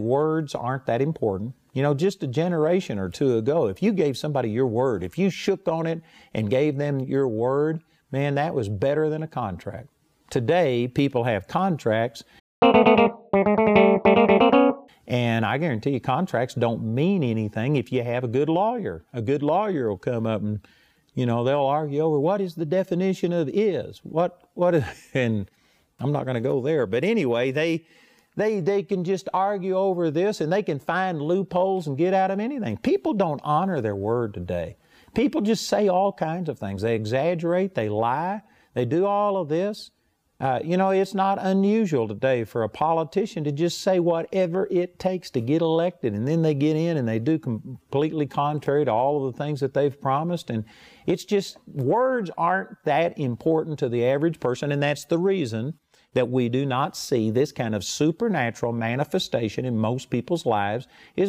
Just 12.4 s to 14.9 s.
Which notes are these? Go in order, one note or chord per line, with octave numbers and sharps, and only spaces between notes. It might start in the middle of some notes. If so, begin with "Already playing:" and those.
A#3 C4
A3 B3
A3 B3
G#3 A#3
G3
G#3
A3
G#3
G3 A3
G3 A3
G#3 A#3
G3 A3
A#3 C4
B3 C#4